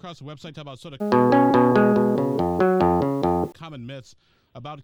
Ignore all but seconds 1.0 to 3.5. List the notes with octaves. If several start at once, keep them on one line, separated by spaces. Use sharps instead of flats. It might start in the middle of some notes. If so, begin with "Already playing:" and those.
Already playing: G#3
B2
C#4
B2
G#3
B2
C#3
F2
F#3
F2
C#3
F2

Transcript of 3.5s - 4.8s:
common myths about